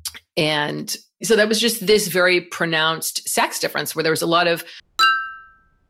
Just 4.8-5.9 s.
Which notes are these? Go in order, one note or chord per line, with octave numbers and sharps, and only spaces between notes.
E6 G6 F7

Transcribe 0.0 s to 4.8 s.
And so that was just this very pronounced sex difference where there was a lot of